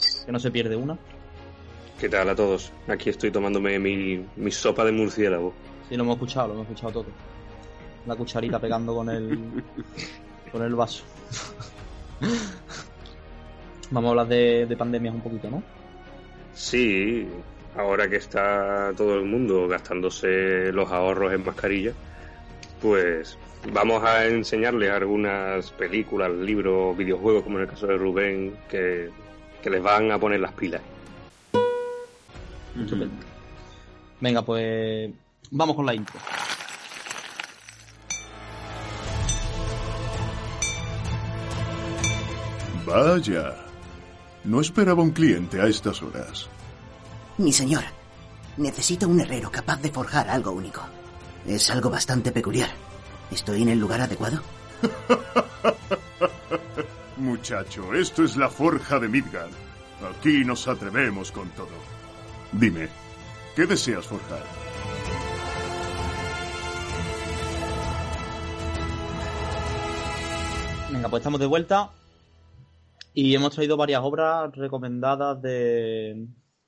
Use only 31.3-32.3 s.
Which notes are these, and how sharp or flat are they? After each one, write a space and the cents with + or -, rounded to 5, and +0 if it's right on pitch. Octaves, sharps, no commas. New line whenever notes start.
B4 -25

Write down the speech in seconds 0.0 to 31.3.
que no se pierde una. ¿Qué tal a todos? Aquí estoy tomándome mi, mi sopa de murciélago. Sí, lo hemos escuchado, lo hemos escuchado todo. La cucharita pegando con el con el vaso. Vamos a hablar de, de pandemias un poquito, ¿no? Sí, ahora que está todo el mundo gastándose los ahorros en mascarillas, pues vamos a enseñarles algunas películas, libros, videojuegos, como en el caso de Rubén, que, que les van a poner las pilas.